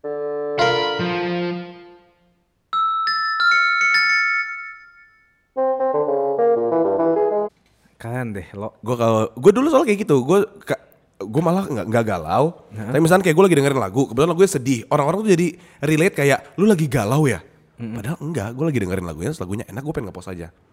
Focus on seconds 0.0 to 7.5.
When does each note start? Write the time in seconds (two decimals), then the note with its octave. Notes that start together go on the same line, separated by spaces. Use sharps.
0.04 D3
0.59 F4 A#4 B5
0.99 F3
2.73 E6
3.07 A6
3.40 F6
3.51 C#7
3.81 C#7
3.94 A6
4.09 C#7
5.57 C4
5.80 C4
5.94 D3
6.08 C#3
6.38 A#3
6.56 A#2
6.72 E3
6.84 G2
6.99 E3
7.16 G#4
7.31 G#3